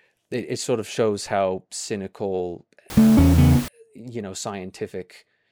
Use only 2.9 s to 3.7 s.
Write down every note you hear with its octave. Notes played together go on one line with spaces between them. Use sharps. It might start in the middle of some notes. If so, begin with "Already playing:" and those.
C#3 A3
E2 C#4
C#3 B3